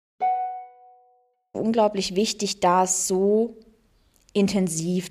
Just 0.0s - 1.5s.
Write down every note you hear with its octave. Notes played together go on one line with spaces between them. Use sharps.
B4 F#5